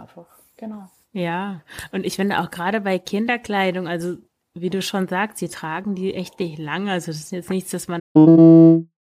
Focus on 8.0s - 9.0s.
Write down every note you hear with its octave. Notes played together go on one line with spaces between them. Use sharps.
D#3
E3
E3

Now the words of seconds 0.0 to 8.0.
einfach. Genau. Ja, und ich finde auch gerade bei Kinderkleidung, also wie du schon sagst, sie tragen die echt nicht lange. Also das ist jetzt nichts, dass man